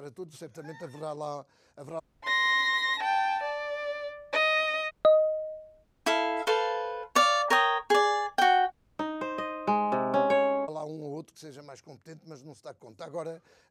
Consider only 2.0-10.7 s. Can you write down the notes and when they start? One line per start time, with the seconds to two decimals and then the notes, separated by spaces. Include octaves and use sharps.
2.24 C6 A#6
3.00 G5 A5
3.43 D5
4.33 D#5
5.05 D#5
6.06 E4 A4 F5
6.47 A4 B4 C5 F5
7.15 C#5 D5 F5
7.50 A#4 C#5 G5 D#6
7.90 G#4 D5
8.38 F#4 G5
8.99 D#4
9.21 C5
9.38 D#5
9.67 G#3
9.92 C3
10.14 C#4
10.30 C#5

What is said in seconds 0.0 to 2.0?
a todos. Certamente haverá lá, haverá